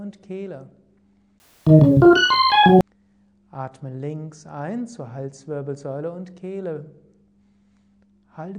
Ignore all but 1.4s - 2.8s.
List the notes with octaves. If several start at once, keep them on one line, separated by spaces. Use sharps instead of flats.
D#3
C#3
F4
F#6
C6
G#5
F#3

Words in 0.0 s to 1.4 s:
und Kehle.